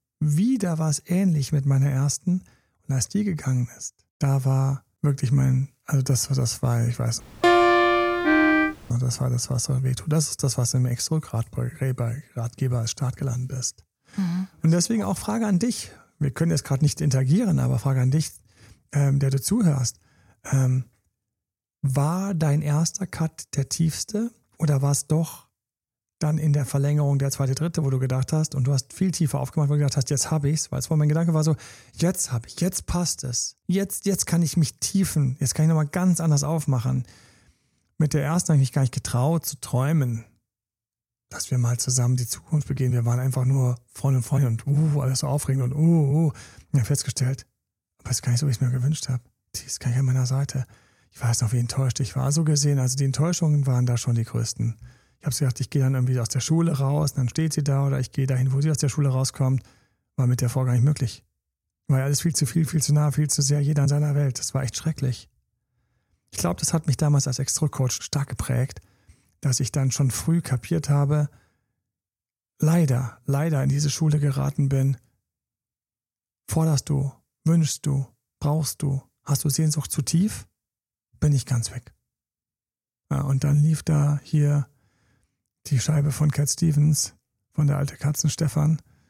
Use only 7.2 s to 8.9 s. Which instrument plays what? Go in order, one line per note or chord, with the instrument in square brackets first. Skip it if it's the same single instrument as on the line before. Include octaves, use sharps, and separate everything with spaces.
[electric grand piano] F4 [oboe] D5
[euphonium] D#4 [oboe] G4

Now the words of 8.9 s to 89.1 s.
noch, das war das, was so wehtut. Das ist das, was im Ex-Rückratgeber als Start gelandet ist. Mhm. Und deswegen auch Frage an dich. Wir können jetzt gerade nicht interagieren, aber Frage an dich, ähm, der du zuhörst. Ähm, war dein erster Cut der tiefste oder war es doch dann in der Verlängerung der zweite, dritte, wo du gedacht hast und du hast viel tiefer aufgemacht, wo du gedacht hast, jetzt habe ich's, weil es war mein Gedanke war so, jetzt habe ich, jetzt passt es, jetzt, jetzt kann ich mich tiefen, jetzt kann ich nochmal ganz anders aufmachen mit der ersten habe ich mich gar nicht getraut zu träumen, dass wir mal zusammen die Zukunft begehen. Wir waren einfach nur Freund und Freund und uh, alles so aufregend und uh, uh. Und ich habe festgestellt, aber es ist gar nicht so, wie ich es mir gewünscht habe. Die ist gar nicht an meiner Seite. Ich weiß noch, wie enttäuscht ich war. So gesehen, also die Enttäuschungen waren da schon die größten. Ich habe gedacht, ich gehe dann irgendwie aus der Schule raus, dann steht sie da oder ich gehe dahin, wo sie aus der Schule rauskommt. War mit der Frau gar nicht möglich. War alles viel zu viel, viel zu nah, viel zu sehr, jeder in seiner Welt. Das war echt schrecklich. Ich glaube, das hat mich damals als Extra-Coach stark geprägt, dass ich dann schon früh kapiert habe, leider, leider in diese Schule geraten bin. Forderst du, wünschst du, brauchst du, hast du Sehnsucht zu tief? Bin ich ganz weg. Ja, und dann lief da hier die Scheibe von Cat Stevens, von der alte Katzen Stefan,